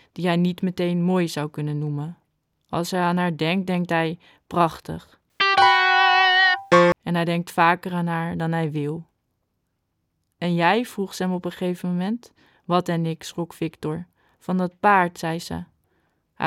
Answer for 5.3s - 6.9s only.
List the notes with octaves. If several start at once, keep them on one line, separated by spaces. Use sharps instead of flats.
G4
F#4 G5 B5
F3 C5 C#6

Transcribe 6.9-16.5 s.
En hij denkt vaker aan haar dan hij wil. En jij? vroeg hem op een gegeven moment. Wat en ik, schrok Victor. Van dat paard, zei ze. Hij